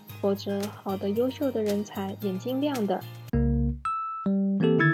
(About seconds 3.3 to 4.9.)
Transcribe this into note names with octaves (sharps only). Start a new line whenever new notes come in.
C2 C#3 A#3
E6
G3
E3 A#3 C4 G4 A4
D3 D#3 E4 E6 G#6 A6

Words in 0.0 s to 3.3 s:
否则好的优秀的人才，眼睛亮的。